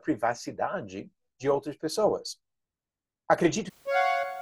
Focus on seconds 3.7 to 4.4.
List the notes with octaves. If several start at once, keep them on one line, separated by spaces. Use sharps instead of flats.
C#5 F5 F#5